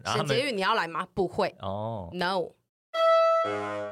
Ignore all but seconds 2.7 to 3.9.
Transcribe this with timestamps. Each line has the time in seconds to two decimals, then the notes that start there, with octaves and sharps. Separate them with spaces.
2.94 E5
3.44 G#2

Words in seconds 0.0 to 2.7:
然后沈婕妤你要来吗？不会哦，No。